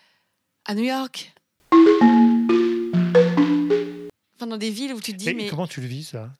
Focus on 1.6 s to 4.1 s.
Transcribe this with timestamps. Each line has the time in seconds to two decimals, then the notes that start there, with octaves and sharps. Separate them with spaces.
1.72 E4
1.86 G#4
2.01 A#3
2.49 F4
2.93 F3
3.15 B4
3.37 D4
3.70 G#4